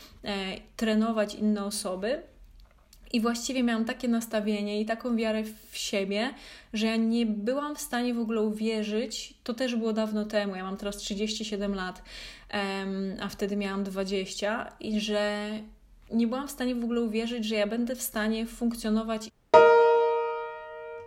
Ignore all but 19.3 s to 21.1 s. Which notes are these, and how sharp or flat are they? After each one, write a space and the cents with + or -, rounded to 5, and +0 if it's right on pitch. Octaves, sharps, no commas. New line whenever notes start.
A#4 +0 D#5 +0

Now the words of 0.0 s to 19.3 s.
e, trenować inne osoby. I właściwie miałam takie nastawienie i taką wiarę w siebie, że ja nie byłam w stanie w ogóle uwierzyć. To też było dawno temu. Ja mam teraz 37 lat, a wtedy miałam 20, i że nie byłam w stanie w ogóle uwierzyć, że ja będę w stanie funkcjonować